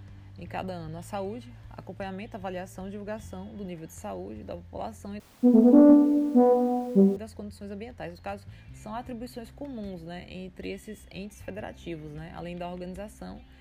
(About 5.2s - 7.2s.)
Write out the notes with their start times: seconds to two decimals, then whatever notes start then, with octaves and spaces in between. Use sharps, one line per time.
5.43 B3
5.53 A3
5.64 B3
5.73 D4
6.34 B3
6.95 G3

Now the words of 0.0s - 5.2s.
em cada ano a saúde, acompanhamento, avaliação, divulgação do nível de saúde da população e